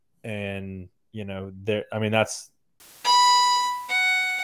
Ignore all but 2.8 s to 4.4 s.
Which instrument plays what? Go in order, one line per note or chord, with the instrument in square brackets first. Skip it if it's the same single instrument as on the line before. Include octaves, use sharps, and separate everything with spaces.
[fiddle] B5
F#5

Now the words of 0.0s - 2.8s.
And you know, they're. I mean, that's